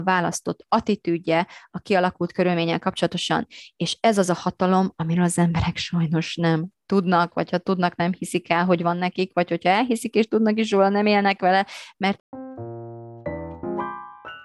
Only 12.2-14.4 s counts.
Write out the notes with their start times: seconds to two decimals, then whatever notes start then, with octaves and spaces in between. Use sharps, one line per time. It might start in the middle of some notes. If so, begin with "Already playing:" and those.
12.33 C4
12.57 A#2
13.26 E2 E3 D4 D5 B6
13.63 F3 G#3 C4 F4
13.77 G#5 B5 C6 D6 G6
14.25 E6 F#6 F7